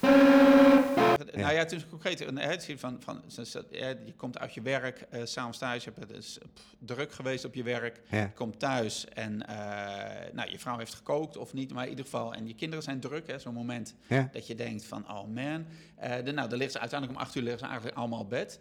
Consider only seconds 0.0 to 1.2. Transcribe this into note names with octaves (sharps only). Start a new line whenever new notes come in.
C4 C#4
A3 F4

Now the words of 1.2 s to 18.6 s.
Nou ja, het is concreet. Een uitzicht van, van je komt uit je werk, eh s'avonds thuis, je hebt het is pff, druk geweest op je werk. Ja. Je komt thuis en eh, nou, je vrouw heeft gekookt of niet, maar in ieder geval. En je kinderen zijn druk, hè, zo'n moment Ja. dat je denkt van, oh man. Eh, de, nou, dan liggen ze uiteindelijk om acht uur liggen ze eigenlijk allemaal op bed.